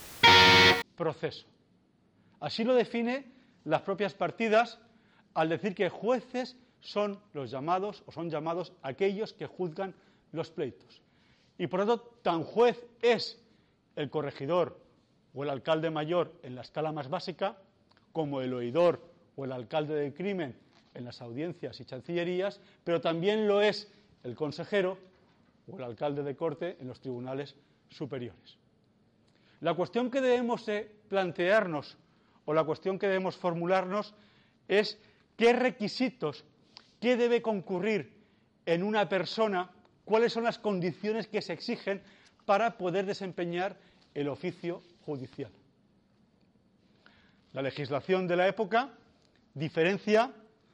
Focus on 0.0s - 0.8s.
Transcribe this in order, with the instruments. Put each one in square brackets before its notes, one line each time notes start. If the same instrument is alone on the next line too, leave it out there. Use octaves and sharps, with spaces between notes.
[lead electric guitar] F#4 A#4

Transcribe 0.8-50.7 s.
proceso. Así lo define las propias partidas al decir que jueces son los llamados o son llamados aquellos que juzgan los pleitos. Y por tanto, tan juez es el corregidor o el alcalde mayor en la escala más básica, como el oidor o el alcalde del crimen en las audiencias y chancillerías, pero también lo es el consejero o el alcalde de corte en los tribunales superiores. La cuestión que debemos plantearnos o la cuestión que debemos formularnos es qué requisitos, qué debe concurrir en una persona, cuáles son las condiciones que se exigen para poder desempeñar el oficio judicial. La legislación de la época diferencia